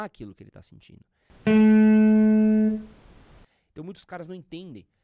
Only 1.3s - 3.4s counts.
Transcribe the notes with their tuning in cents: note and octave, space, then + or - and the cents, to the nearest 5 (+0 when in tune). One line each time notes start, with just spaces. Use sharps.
A3 -35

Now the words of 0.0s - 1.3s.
aquilo que ele está sentindo.